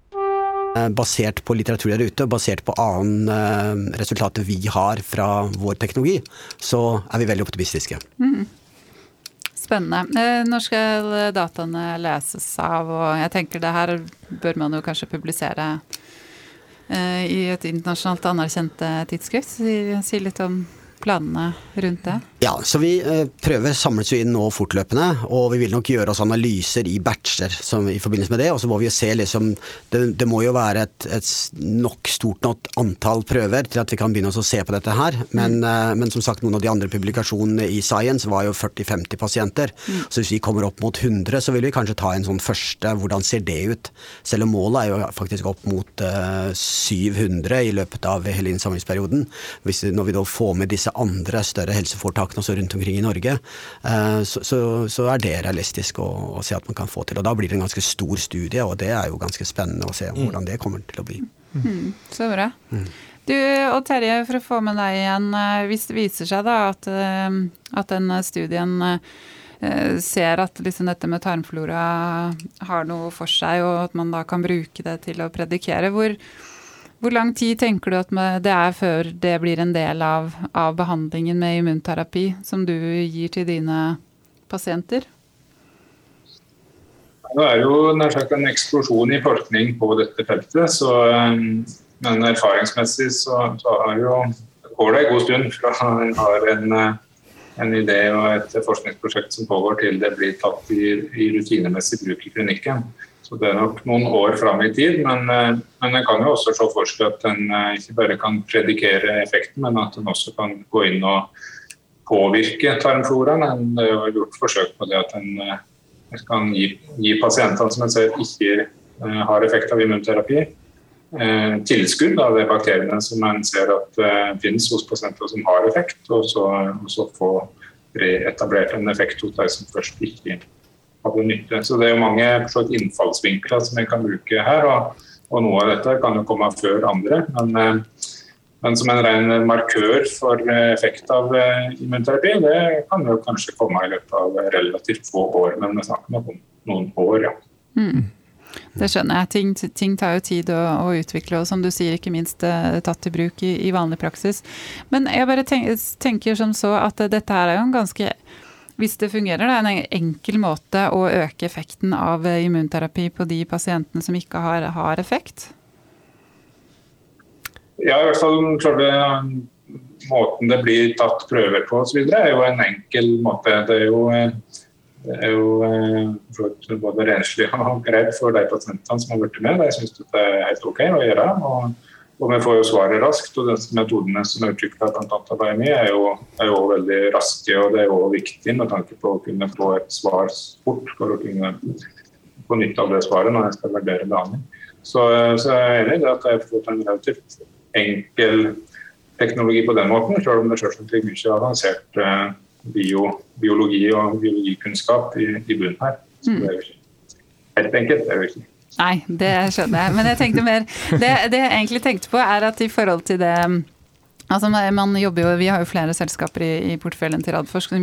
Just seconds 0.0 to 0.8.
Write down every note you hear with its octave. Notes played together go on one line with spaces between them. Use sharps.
G4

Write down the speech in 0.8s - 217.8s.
basert på litteratur der ute, basert på annen resultater vi har fra vår teknologi, så er vi veldig optimistiske. Mm. Spennende. Når skal dataene leses av? Og jeg tenker det her bør man jo kanskje publisere Eh, i et internasjonalt anerkjent tidsskrift. Si, si litt om planene rundt det. Ja, så vi eh, prøver samles jo inn nå fortløpende, og vi vil nok gjøre oss analyser i batcher som, i forbindelse med det. Og så må vi jo se liksom Det, det må jo være et, et, nok stort nok antall prøver til at vi kan begynne å se på dette her. Men, mm. men, som sagt, noen av de andre publikasjonene i Science var jo 40-50 pasienter. Mm. Så hvis vi kommer opp mot 100, så vil vi kanskje ta en sånn første Hvordan ser det ut? Selv om målet er jo faktisk opp mot uh, eh, 700 i løpet av hele innsamlingsperioden. Hvis, når vi da får med disse andre større helseforetakene tiltakene også rundt omkring i Norge, eh, så, så, så er det realistisk å, å, se at man kan få til. Og da blir det en ganske stor studie, og det er jo ganske spennende å se mm. hvordan det kommer til å bli. Mm. Så bra. Mm. Du og Terje, for å få med deg igjen, eh, hvis det viser seg da at, eh, at den studien ser at liksom dette med tarmflora har noe for seg, og at man da kan bruke det til å predikere. Hvor, hvor lang tid tenker du at det er før det blir en del av, av behandlingen med immunterapi som du gir til dine pasienter? Det er jo nær sagt en eksplosjon i forskning på dette feltet. Så, um, men erfaringsmessig så, så jo, går det en god stund fra en har en, en, idé og et forskningsprosjekt som pågår til det blir tatt i, i rutinemessig bruk i klinikken. Så Det er nok noen år fram i tid, men, eh, men en kan jo også se for seg at en eh, ikke bare kan predikere effekten, men at en også kan gå inn og påvirke tarmfloraen. Det er gjort forsøk på det at en eh, kan gi, gi pasientene som en ser ikke har effekt av immunterapi, tilskudd av de bakteriene som en ser at finnes hos pasienter som har effekt, og så, og så få reetablert en effekt hos de som først ikke hadde nytte. Så det er jo mange innfallsvinkler som en kan bruke her. Og, og, noe av dette kan jo komme før andre. Men, eh, men som en ren markør for eh, effekt av eh, immunterapi, det kan jo kanskje komme i løpet av relativt få år. Men vi snakker om noen år, ja. Mm. Det skjønner jeg. Ting, ting, tar jo tid å, å, utvikle, og som du sier, ikke minst tatt i bruk i, i vanlig praksis. Men jeg bare tenker, tenker som så at dette her er jo en ganske hvis det fungerer, det er en enkel måte å øke effekten av immunterapi på de pasientene som ikke har, har effekt? Ja, i hvert fall selve måten det blir tatt prøver på osv. er jo en enkel måte. Det er jo, det er jo eh, både renslig og greit for de pasientene som har blitt med. De syns det er helt OK å gjøre. og og vi får jo svaret raskt. og disse Metodene som er utvikla bl.a. av BMI, er jo, er jo veldig raske. og Det er jo viktig med tanke på å kunne få et svar fort for å kunne få nytte av det svaret når jeg skal vurdere behandling. Så, så jeg er enig i det at jeg har fått en relativt enkel teknologi på den måten, selv om det selvsagt ligger mye avansert eh, bio, biologi og biologikunnskap i, i bunnen her. Så det er jo ikke helt enkelt. det er jo ikke. Nei, det skjønner jeg. Men jeg tenkte mer det, det, jeg egentlig tenkte på, er at i forhold til det Altså man jobber jo, Vi har jo flere selskaper i, i porteføljen til Radforsk som